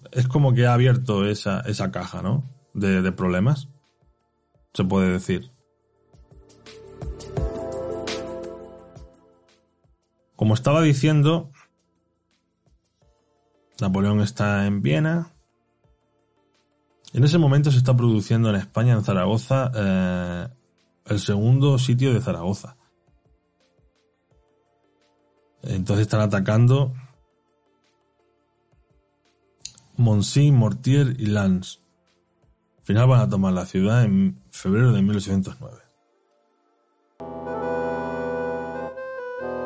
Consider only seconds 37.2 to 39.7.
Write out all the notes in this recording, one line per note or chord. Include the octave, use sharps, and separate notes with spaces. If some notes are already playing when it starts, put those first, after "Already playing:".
Already playing: E2 C3 E3
B4
A4
B4
C5
C5
B4
E2 B2 B3 C5